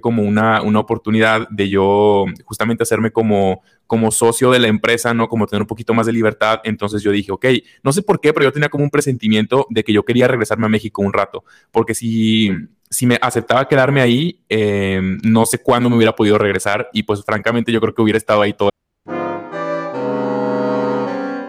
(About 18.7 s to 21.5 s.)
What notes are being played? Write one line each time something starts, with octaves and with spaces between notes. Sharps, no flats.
G#2 D3 F3 B3 D#4 F4
E3 C#4 G4 D5
C3 G#3 B3 C#4 D#4 F#4
G3 B3 C#4 C5